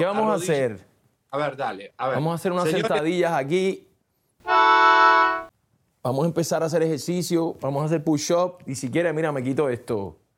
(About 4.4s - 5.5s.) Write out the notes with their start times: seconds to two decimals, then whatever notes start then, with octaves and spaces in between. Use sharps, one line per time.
4.48 E4 F#4 A4